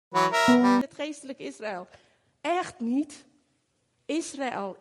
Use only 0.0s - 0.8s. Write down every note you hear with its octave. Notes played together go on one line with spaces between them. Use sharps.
E3 F#3 B4
A#4 E5
B3
G3